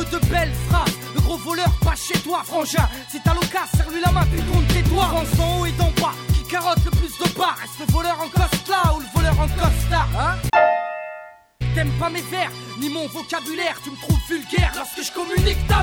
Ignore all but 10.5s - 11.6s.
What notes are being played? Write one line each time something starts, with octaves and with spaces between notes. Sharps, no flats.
D#5 F5 A5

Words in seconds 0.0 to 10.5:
Que de belles phrases, le gros voleur pas chez toi frangin. Si t'as l'occasion, serre-lui la main, puis tourne tes doigts. France d'en haut et d'en bas, qui carotte le plus de bas Est-ce le voleur en là ou le en costard Hein?